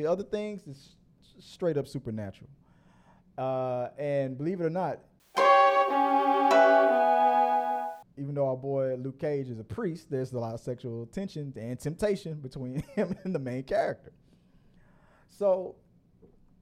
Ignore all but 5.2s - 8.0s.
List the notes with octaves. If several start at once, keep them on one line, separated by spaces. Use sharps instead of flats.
G4 C#5 G5 C6
C#4 G4
B4 E5
B3 G#5